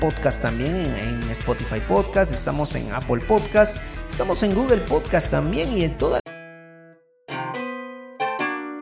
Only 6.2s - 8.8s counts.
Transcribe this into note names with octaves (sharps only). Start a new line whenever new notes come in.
E3
C3 D#3 F3 A#3
B3 B4 C5
A3 A4 C5 G5
A#3 D4 F#4